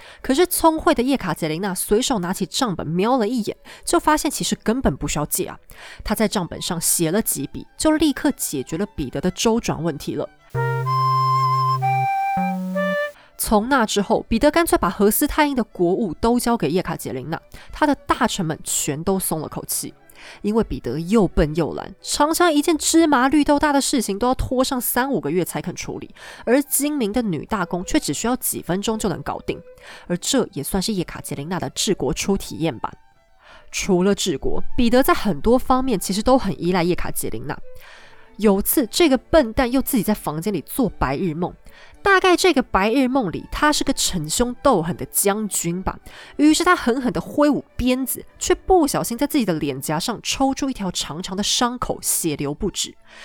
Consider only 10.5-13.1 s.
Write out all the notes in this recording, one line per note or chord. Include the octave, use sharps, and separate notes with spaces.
C3 A#4
C6
G5
F#3
D5